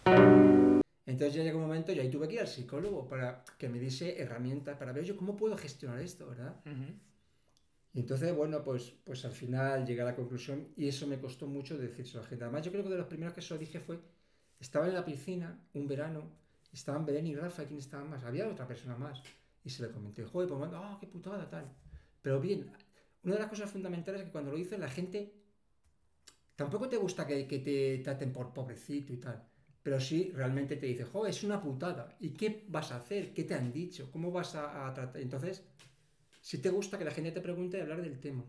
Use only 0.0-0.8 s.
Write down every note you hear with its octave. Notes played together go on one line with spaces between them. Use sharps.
F#3
B2
G2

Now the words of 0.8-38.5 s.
Entonces ya llega un momento, yo ahí tuve que ir al psicólogo para que me diese herramientas para ver yo cómo puedo gestionar esto, ¿verdad? Y entonces, bueno, pues, pues al final llegué a la conclusión y eso me costó mucho decirse a la gente. Además, yo creo que de los primeros que se lo dije fue, estaba en la piscina un verano, estaban Belén y Rafa, ¿quién estaban más? Había otra persona más. Y se le comenté, joder, pues, ah, qué putada, tal. Pero bien, una de las cosas fundamentales es que cuando lo dices la gente, tampoco te gusta que, que te traten por pobrecito y tal. Pero sí, realmente te dice, joder, es una putada. ¿Y qué vas a hacer? ¿Qué te han dicho? ¿Cómo vas a, a tratar? Entonces, si te gusta que la gente te pregunte y hablar del tema.